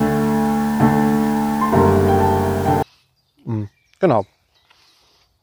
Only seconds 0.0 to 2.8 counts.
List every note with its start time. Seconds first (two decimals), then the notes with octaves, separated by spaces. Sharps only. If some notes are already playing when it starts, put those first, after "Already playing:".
Already playing: D2 D3 A3
0.80 D2 D3 A3
1.61 C6
1.72 F#1 F#2 D3 G3 A#5
2.08 G5
2.19 A5
2.66 D3 G5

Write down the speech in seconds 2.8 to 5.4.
Mhm, genau.